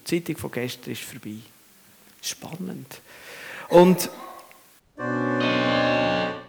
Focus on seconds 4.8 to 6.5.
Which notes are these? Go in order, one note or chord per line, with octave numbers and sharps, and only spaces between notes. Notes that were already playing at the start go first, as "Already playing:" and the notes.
B2 C#4 D4 F#4 C5 D5
A4 D#5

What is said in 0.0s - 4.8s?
Die Zeitung von gestern ist vorbei. Spannend. Und